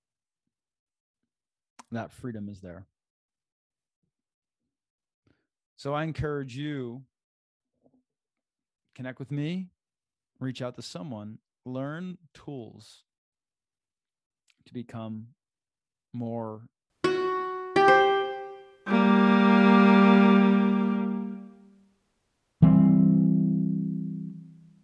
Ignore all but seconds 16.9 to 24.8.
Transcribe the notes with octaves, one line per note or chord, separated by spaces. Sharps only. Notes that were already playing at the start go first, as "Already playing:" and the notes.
F#4
G4
C5
G3 A#3
E3 G3 C4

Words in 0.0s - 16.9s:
That freedom is there. So I encourage you connect with me, reach out to someone, learn tools to become more